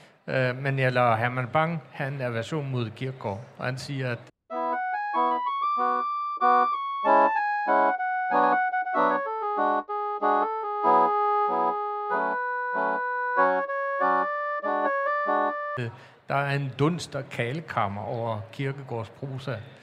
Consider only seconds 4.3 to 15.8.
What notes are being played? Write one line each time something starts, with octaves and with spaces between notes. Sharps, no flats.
B3 E4 E5
F#5
G#5
B3 E4 C#6
B5
C#6
D6
B3 F#4
B3 F#4 D6
C#6
G#3 C#4 E4 A5
G#5
G#3 C#4 E4 F#5
F#5
F#3 B3 D4 F#4 G#5
G#5
F#5
F#5
F#5
F#3 B3 D4 F#4 E5
C#5
A4
G#4
G#3 D4 F#4
G#4
G#3 D4 F#4 G#4
A4
G#4
F#3 B3 E4
F#3 B3 E4
F#3 A3 C#4 B4
F#3 A3 C#4
F#3 C#4 F#4 C#5
C#5
F#3 C#4 F#4 D5
G#3 D4 F#4 D5
C#5
D5
G#3 D4 F#4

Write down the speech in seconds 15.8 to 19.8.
uh, der er en dunst og kalekammer over Kirkegårds prosa,